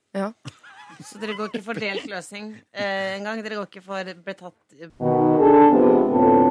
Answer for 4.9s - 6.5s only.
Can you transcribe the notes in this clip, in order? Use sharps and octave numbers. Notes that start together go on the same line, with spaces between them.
B2 D#3
D4 G#4 A4
C3 F3 G#3 B3
D2 A2 F3 B3 C4 A4